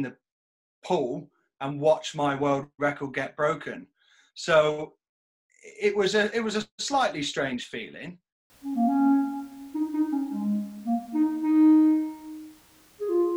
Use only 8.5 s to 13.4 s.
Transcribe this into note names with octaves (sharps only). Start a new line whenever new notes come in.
C#4
A#3
C#4
D#4
D#4
C#4
G#3
A#3
D#4
D#4
G#4
F4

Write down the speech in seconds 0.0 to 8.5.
the pool and watch my world record get broken. So it was a it was a slightly strange feeling,